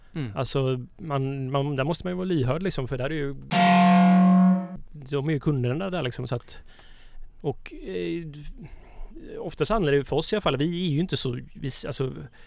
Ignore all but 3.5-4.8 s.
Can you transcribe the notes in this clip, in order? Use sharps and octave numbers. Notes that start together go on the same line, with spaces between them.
F#3 F5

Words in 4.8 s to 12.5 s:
de är ju kunderna där liksom så att och eh, oftast handlar det för oss i alla fall, vi är ju inte så, vi, alltså